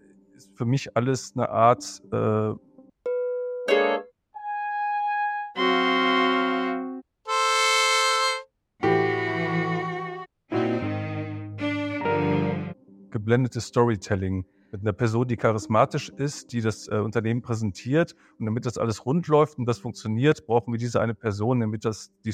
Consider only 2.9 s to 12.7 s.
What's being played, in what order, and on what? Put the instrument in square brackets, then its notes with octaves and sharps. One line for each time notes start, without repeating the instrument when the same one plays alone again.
[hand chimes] B4
[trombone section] G#3 A#3 D4 [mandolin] G#4 A4 C#5
[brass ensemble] G#5
[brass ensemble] F#3 F5 [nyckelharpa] C4 F#4 [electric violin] C6
[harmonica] A4 C5
[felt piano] A2 [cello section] E3 [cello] F#4 [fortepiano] G4
[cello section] A#2 C4 D#4 [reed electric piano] E4 F#4
[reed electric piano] G#2 [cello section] D#3
[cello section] D4
[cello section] G2 D3 F3 [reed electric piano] A#4 A#5